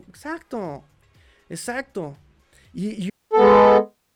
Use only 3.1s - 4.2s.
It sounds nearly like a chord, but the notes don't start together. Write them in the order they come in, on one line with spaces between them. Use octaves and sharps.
A4 B3 G#3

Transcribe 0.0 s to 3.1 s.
Exacto. Exacto. Y,